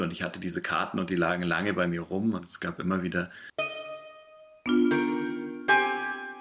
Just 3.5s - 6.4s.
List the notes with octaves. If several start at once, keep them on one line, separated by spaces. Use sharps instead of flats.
D#5
B3 D4 F4
D#3 A#4
C4 G4 G#5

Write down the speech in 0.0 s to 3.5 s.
Und ich hatte diese Karten und die lagen lange bei mir rum. Und es gab immer wieder